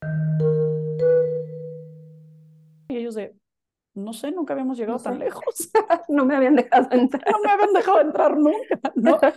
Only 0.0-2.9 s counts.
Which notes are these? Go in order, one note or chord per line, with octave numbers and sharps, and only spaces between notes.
D#3
A#4
B4